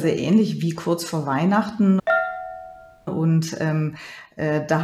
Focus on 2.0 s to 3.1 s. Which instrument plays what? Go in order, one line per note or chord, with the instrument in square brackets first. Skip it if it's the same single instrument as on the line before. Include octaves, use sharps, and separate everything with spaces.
[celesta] E5 F#5 F6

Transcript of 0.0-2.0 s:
sehr ähnlich wie kurz vor Weihnachten